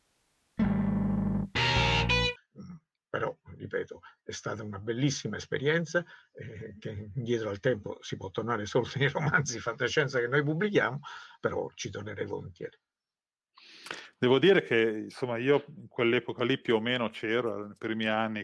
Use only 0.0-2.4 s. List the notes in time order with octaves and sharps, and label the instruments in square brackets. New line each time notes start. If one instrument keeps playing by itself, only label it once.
[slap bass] G#1 G3 A3
[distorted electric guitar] D#2 A#4 [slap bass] B2
[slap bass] A#1
[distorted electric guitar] B4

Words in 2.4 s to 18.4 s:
Mm, però, ripeto, è stata una bellissima esperienza, eh, che indietro al tempo si può tornare solo nei romanzi fantascienza che noi pubblichiamo, però ci tornerei volentieri. Devo dire che insomma io in quell'epoca lì più o meno c'ero, nei primi anni